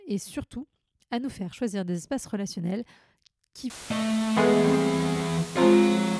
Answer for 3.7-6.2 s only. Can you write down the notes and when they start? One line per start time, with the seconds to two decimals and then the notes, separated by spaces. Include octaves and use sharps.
3.91 A3 D#5
4.37 E3 G#3 A3 B3 G#4
4.64 G3 C4
5.57 F3 G#3 C4 F4 C#5 A#5